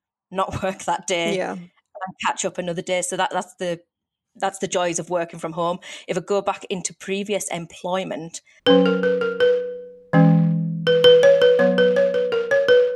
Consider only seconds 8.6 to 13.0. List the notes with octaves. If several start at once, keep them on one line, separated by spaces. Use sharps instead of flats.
F#3 C#4 B4
A#4
B4
A#4
B4
E3 G#3 C#4
B4
B4
C#5
B4
F#3 B3 C#5
B4
C#5
B4
A#4
C#5
B4